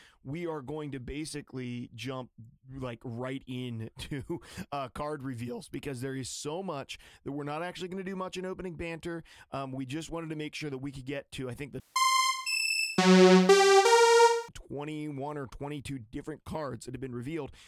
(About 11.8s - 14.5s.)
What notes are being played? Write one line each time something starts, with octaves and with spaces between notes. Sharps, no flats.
C6
E7
F#3
G4
A#4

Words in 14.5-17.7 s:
21 or 22 different cards that have been revealed.